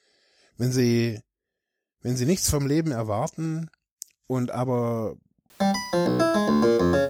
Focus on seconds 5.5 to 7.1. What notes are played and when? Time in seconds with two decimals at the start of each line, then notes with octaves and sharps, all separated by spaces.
5.60 G3
5.74 B5
5.93 F3
6.06 B1
6.20 E4
6.34 G#3
6.48 D2
6.63 A#2
6.80 F2
6.93 C#3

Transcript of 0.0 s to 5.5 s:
Wenn Sie, wenn Sie nichts vom Leben erwarten und aber